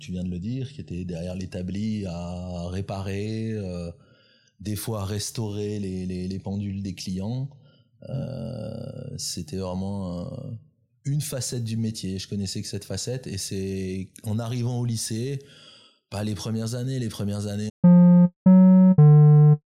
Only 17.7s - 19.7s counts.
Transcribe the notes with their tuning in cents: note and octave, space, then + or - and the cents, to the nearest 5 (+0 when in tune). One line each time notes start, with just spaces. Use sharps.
F3 +20
F#3 +10
D3 +30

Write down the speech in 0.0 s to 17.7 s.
tu viens de le dire, qui était derrière l'établi à réparer, euh, des fois à restaurer les, les, les pendules des clients. Euh, c'était vraiment une facette du métier. Je connaissais que cette facette, et c'est en arrivant au lycée, pas les premières années. Les premières années,